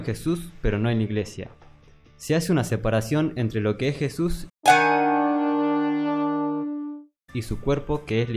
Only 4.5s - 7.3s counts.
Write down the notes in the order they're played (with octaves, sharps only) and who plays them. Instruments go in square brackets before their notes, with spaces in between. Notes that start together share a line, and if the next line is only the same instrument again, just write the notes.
[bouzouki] D#3 F#5 G#5 [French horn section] D4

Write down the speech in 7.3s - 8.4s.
y su cuerpo que es la